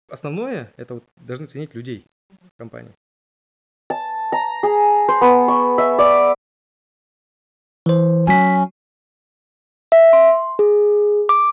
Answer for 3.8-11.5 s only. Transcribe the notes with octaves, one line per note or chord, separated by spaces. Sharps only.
A5
A#5
G#4
C5
B3
C#6
E5
D5
E3 C5
F#3 C#4 G#5 B6
E5
C6
G#4
D6